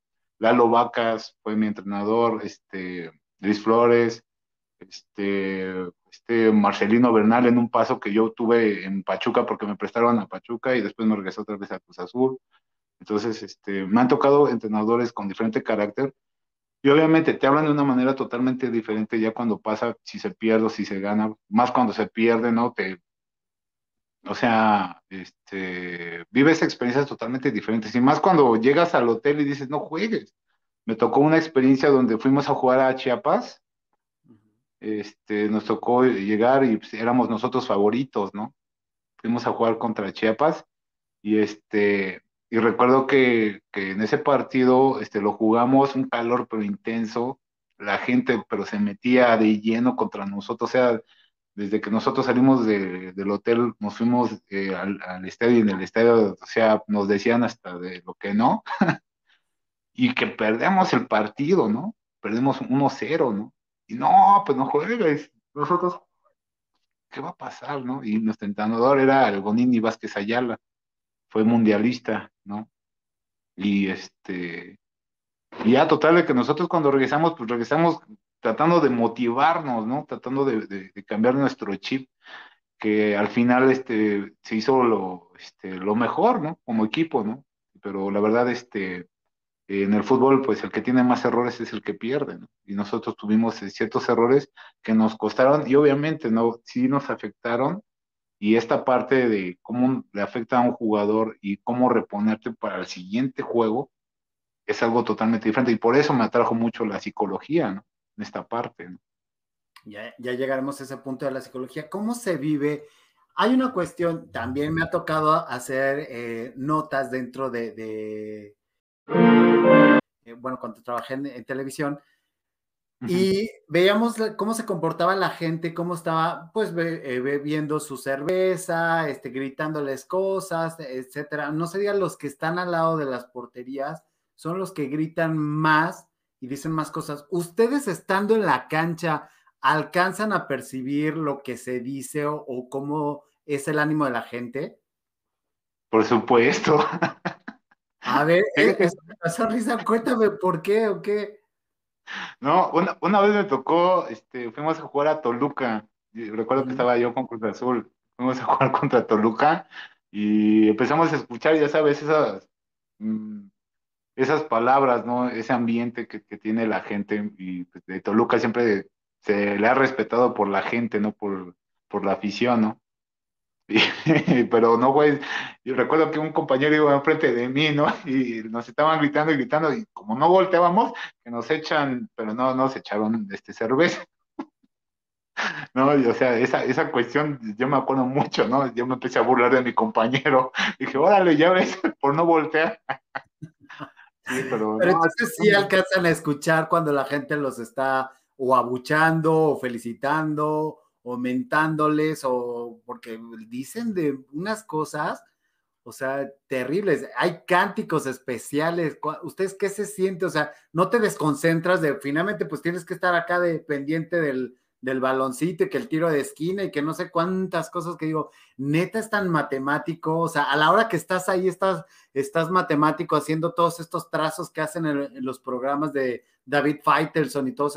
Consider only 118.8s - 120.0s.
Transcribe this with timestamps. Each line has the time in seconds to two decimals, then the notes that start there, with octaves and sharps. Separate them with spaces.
119.09 D3 F3 A#3 A#4
119.63 D#3 G3 A#3 D4 C5